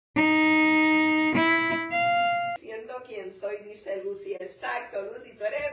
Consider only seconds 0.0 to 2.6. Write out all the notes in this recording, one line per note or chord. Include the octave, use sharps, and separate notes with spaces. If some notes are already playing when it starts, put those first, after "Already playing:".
D#4
E4
F5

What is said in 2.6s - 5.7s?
siendo quien soy, dice Lucy. Exacto, Lucy, tú eres